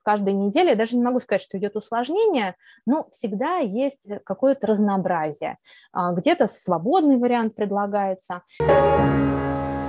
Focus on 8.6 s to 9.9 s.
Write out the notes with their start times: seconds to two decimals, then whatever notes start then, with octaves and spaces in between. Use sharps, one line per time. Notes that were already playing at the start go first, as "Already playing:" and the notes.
Already playing: D#2 C#3 A#4
8.69 G#4 C#5
8.97 C#2 C#3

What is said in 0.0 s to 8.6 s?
Каждой неделе, даже не могу сказать, что идет усложнение, но всегда есть какое-то разнообразие. А, где-то свободный вариант предлагается,